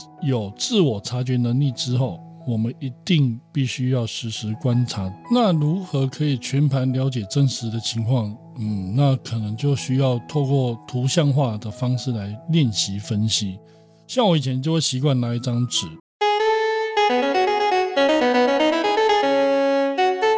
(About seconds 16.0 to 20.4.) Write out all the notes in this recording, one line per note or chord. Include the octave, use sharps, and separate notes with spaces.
G#4
A4
G#4
B3
C#4
F#4
G#4
G#4
F#4
C#4
D#4
B3
B3
C#4
D#4
E4
G#4
A4
G#4
C#4
F#4
A4